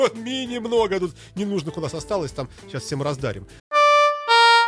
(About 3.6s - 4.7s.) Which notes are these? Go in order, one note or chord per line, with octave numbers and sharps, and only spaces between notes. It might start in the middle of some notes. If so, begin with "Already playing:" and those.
D5
A#4